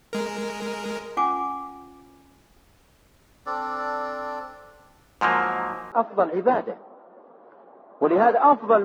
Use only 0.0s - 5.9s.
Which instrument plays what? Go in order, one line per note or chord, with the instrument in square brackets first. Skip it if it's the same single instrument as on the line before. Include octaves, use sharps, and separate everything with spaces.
[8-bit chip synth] G#3 A#4
[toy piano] C#4 F4 F#5 G#5 D6
[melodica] C4 D4 A4 D5
[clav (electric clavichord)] G#2 F3 F#3 A#3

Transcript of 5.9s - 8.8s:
أفضل عبادة. ولهذا أفضل